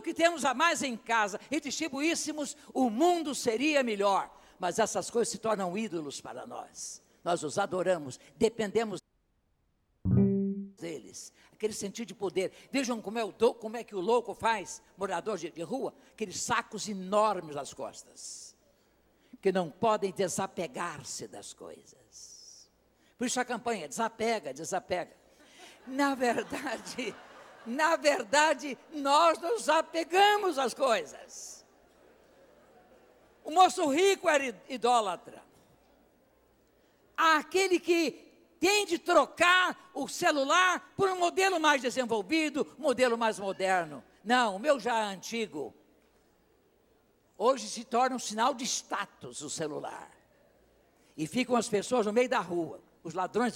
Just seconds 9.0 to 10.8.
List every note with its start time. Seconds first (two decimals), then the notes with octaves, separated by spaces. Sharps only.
10.05 F#2
10.11 B2
10.17 G3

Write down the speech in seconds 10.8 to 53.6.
deles. Aquele sentido de poder. Vejam como é, o, como é que o louco faz, morador de, de rua, aqueles sacos enormes nas costas. que não podem desapegar-se das coisas. Por isso a campanha desapega, desapega. Na verdade, na verdade, nós nos apegamos às coisas. O moço rico era idólatra. Aquele que tem de trocar o celular por um modelo mais desenvolvido, modelo mais moderno. Não, o meu já é antigo. Hoje se torna um sinal de status o celular. E ficam as pessoas no meio da rua. Os ladrões